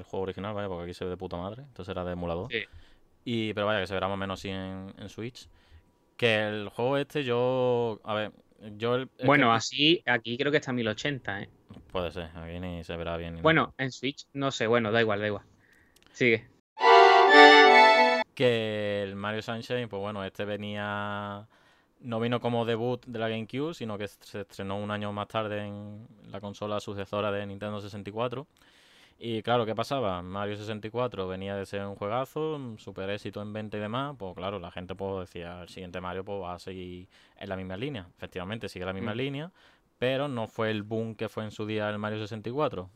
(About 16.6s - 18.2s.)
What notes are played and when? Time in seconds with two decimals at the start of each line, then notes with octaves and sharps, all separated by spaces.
16.83 F#4 G4 A#4 F5 A5 B5
17.30 D4 G4 A4 F#5 A6
17.66 B3 E5 A5 C#7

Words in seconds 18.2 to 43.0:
Que el Mario Sunshine, pues bueno, este venía. No vino como debut de la GameCube, sino que se estrenó un año más tarde en la consola sucesora de Nintendo 64. Y claro, ¿qué pasaba? Mario 64 venía de ser un juegazo, un super éxito en venta y demás. Pues claro, la gente pues decía, el siguiente Mario pues va a seguir en la misma línea. Efectivamente, sigue la misma Mm. línea, pero no fue el boom que fue en su día el Mario 64.